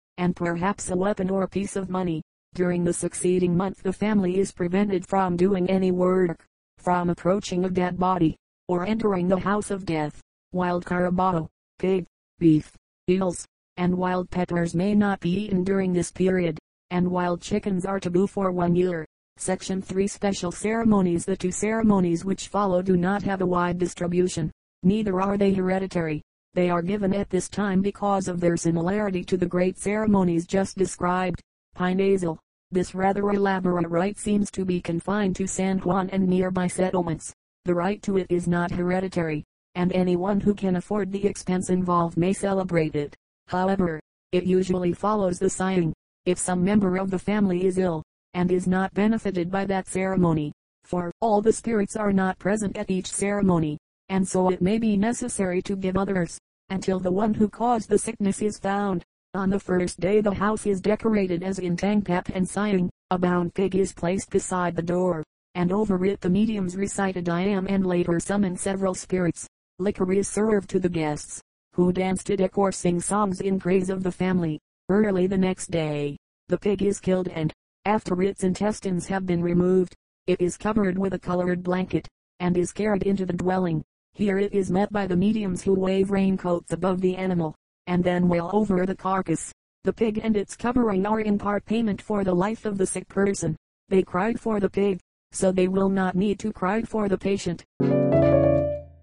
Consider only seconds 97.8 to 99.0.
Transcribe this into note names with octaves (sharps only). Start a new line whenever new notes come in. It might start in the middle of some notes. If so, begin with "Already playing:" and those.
Already playing: C#3 F#3 B3
D5
E2 C#3 E3 E5
D5
C#5
D5